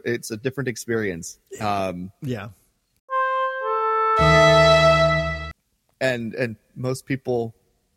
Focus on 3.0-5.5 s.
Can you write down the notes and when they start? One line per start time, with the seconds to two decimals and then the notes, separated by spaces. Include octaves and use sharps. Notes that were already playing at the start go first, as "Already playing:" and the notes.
3.11 C5
3.64 A4
4.19 D2 D#3 E5 D#6